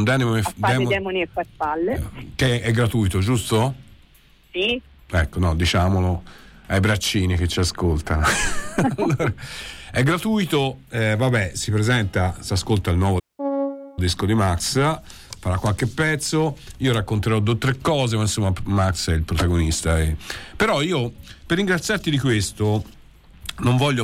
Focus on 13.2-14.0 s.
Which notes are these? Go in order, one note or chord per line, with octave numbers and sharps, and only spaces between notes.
C#4